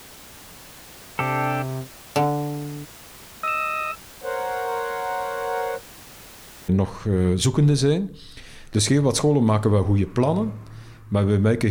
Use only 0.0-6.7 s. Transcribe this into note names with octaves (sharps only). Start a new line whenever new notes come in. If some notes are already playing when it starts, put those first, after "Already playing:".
C3 D4 G4 A4
D3
D#5 E6 E7
A#4 C5 C#5 F#5